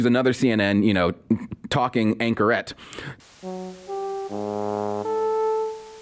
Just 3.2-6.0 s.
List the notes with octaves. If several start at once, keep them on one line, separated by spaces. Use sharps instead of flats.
F#3
G4
G#2
A4